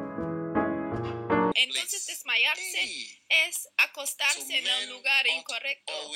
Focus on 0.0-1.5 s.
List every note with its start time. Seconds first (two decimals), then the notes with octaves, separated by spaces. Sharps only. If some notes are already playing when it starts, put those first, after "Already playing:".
Already playing: E3 G#3 C#4 E4 G#4
0.18 E3
0.55 G#3 C#4 E4 G#4
0.92 A#2
1.30 F#3 A#3 D4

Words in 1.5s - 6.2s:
Entonces desmayarse Hey. es acostarse So en un lugar incorrecto.